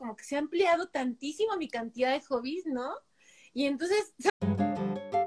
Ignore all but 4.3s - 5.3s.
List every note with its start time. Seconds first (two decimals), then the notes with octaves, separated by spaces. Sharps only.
4.41 G2 E3 F#3 G#3
4.57 C#3 G#3 A#3 D4 C#5 F5
4.75 D2 D3 F3 G3
4.96 C#5
5.12 G4 A4 F5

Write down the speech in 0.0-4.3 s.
como que se ha ampliado tantísimo mi cantidad de hobbies, ¿no? Y entonces,